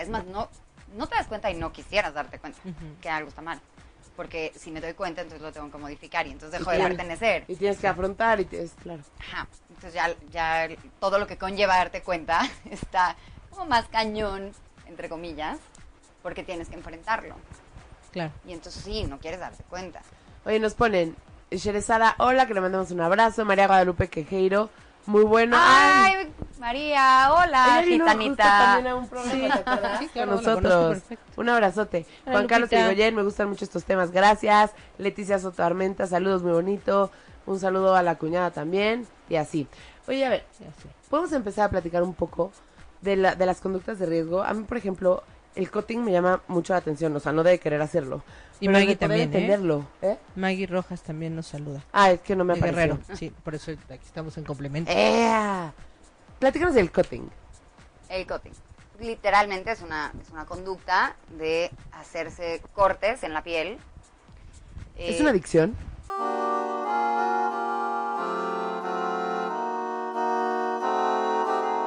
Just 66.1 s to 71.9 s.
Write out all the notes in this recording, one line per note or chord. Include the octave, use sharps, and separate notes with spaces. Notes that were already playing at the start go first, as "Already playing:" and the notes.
Already playing: G4
A#3 D4 F#4
A#3 C#4 F4 G#4
F#4
A#3 C#4 F4 G4
F#3 A3 C4 F4
F#3 A3 C4 F4 F#4
A#3 D#4 F#4
A#3 D#4 F#4
A3 C4 D#4 F#4
A3 C4 D#4 F#4 G4
G#4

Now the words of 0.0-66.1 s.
Es más, no, no te das cuenta y no quisieras darte cuenta que algo está mal. Porque si me doy cuenta, entonces lo tengo que modificar y entonces dejo Y de tienes- pertenecer. Y tienes que afrontar y tienes, claro. Ajá. Entonces ya, ya todo lo que conlleva darte cuenta está como más cañón, entre comillas, porque tienes que enfrentarlo. Claro. Y entonces sí, no quieres darte cuenta. Oye, nos ponen Sherezada, hola, que le mandamos un abrazo. María Guadalupe Quejeiro, muy bueno. Ay, ¡Ay, María! ¡Hola, ella vino justo gitanita! también a un programa, ¿te acuerdas? Sí, claro, Con nosotros. Un abrazote. Hola, Juan Carlos Lupita. Irigoyen, me gustan mucho estos temas, gracias. Leticia Soto Armenta, saludos, muy bonito. Un saludo a la cuñada también. Y así. Oye, a ver, podemos empezar a platicar un poco de, la, de las conductas de riesgo. A mí, por ejemplo, el cutting me llama mucho la atención, o sea, no de querer hacerlo. Y pero Maggie también, ¿eh? entenderlo. ¿eh? Maggie Rojas también nos saluda. Ah, es que no me De apareció. Guerrero. Sí, por eso aquí estamos en complemento. ¡Ea! Platícanos del cutting. El cutting. Literalmente es una, es una conducta de hacerse cortes en la piel. ¿Es Eh, una adicción?